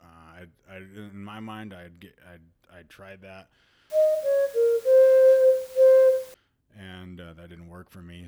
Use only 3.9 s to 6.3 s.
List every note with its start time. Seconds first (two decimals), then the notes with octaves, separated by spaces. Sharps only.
3.93 D#5
4.24 C#5
4.54 A#4
4.85 C5
5.76 C5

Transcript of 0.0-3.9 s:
I, I, in my mind, I'd get, I'd, I tried that,